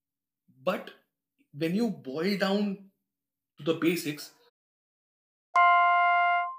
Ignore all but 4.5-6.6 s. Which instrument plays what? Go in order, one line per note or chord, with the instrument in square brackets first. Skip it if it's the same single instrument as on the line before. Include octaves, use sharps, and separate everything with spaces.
[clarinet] F5 [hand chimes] C6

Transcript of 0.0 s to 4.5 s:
But when you boil down to the basics